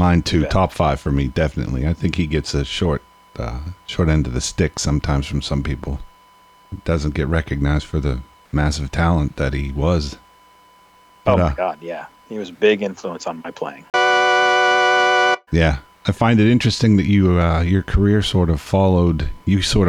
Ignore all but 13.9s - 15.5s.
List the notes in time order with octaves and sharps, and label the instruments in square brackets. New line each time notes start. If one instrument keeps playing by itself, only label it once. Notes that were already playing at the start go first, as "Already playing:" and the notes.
[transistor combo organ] F#4 B4 D5 F#5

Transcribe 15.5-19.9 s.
Yeah, I find it interesting that you, uh, your career sort of followed, you sort